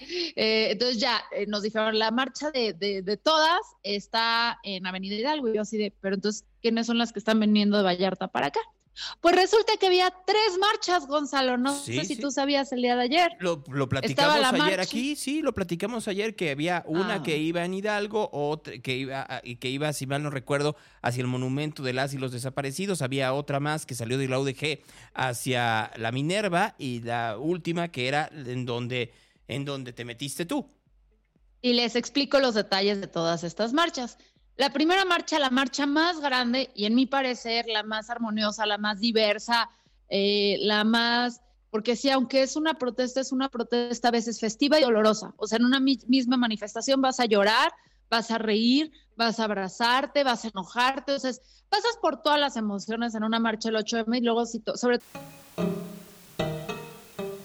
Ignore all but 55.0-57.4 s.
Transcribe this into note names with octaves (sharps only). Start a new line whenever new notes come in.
C#4
F2 G#2 G3
E4 F#4 A#4 D#5 E5 G5
A#3 A4 A#4
G3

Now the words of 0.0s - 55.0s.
Eh, entonces ya eh, nos dijeron, la marcha de, de, de, todas está en Avenida Hidalgo. Y yo así de, pero entonces, ¿quiénes son las que están viniendo de Vallarta para acá? Pues resulta que había tres marchas, Gonzalo. No Sí, sé si sí. tú sabías el día de ayer. Lo, platicamos la ayer marcha. aquí, sí, lo platicamos ayer que había una Ah. que iba en Hidalgo, otra que iba a- y que iba, si mal no recuerdo, hacia el monumento de las y los desaparecidos, había otra más que salió de la UDG hacia la Minerva y la última que era en donde en donde te metiste tú. y les explico los detalles de todas estas marchas. La primera marcha, la marcha más grande y en mi parecer la más armoniosa, la más diversa, eh, la más, porque sí, aunque es una protesta, es una protesta a veces festiva y dolorosa. O sea, en una mi- misma manifestación vas a llorar, vas a reír, vas a abrazarte, vas a enojarte, o sea, pasas por todas las emociones en una marcha el 8M y luego, si to- sobre